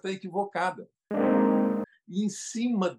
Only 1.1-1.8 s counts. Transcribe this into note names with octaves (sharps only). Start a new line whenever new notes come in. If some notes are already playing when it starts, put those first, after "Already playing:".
G#3 A#3 C4 D4 D#4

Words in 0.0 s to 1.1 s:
estar equivocada.